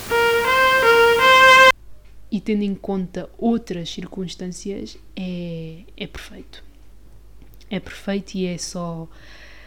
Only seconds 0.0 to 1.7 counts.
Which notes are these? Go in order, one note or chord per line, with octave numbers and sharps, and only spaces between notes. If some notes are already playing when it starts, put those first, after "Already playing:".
A#4
C5
A#4
C5